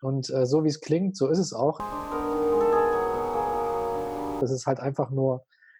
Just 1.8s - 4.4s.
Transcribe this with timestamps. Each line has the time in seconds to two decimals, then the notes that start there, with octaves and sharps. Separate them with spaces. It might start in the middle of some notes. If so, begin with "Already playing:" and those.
Already playing: G#3 C5
1.92 D4
2.11 B3 A#4
2.32 D#3
2.52 G#3
2.61 A4
2.72 B2 G#4
2.93 F#3
3.13 B2
3.33 A#3 G#4
3.53 B2
3.74 F#3
3.94 D3
4.14 G3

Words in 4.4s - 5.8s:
Es ist halt einfach nur